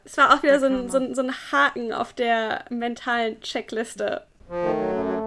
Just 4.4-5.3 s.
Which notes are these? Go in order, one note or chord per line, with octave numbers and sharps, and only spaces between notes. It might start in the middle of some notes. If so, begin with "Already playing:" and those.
F3
D#3 A3
F#3
F#2
F#3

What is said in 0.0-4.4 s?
Es war auch wieder so ein, so, ein, so ein Haken auf der mentalen Checkliste